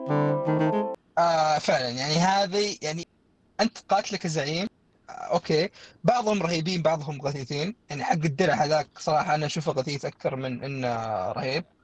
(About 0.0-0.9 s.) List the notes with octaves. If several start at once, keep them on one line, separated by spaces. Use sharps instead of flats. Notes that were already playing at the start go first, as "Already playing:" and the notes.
Already playing: C4 E4
D3 G3
C4
D#3 A3
D#3
A3
G#3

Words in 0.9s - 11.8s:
آه فعلا يعني هذه يعني أنت قاتلك زعيم أوكي. بعضهم رهيبين بعضهم غثيثين. يعني حق الدرع هذاك صراحة أنا أشوفه غثيث أكثر من إنه رهيب.